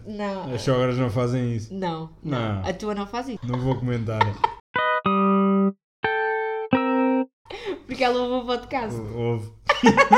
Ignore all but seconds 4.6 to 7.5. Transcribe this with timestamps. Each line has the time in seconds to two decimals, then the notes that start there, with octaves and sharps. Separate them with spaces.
4.76 B4 D#5
5.06 G3 D#6
6.04 A4 G5
6.73 C4 A#4 E6